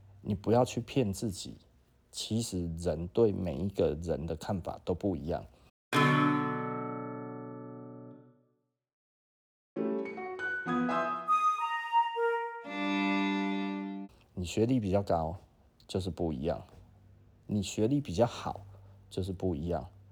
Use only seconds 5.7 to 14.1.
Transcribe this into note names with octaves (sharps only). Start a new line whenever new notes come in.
B2 D3 F#3
G3 A3 C#4
C#7
F#4
F#6
F3 B3 D#6 G#6
E5 G#5 C6 D#6 E6 G6
D#6
A#5
A#4
G3 D4 F4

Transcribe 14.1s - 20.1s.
你学历比较高，就是不一样；你学历比较好，就是不一样；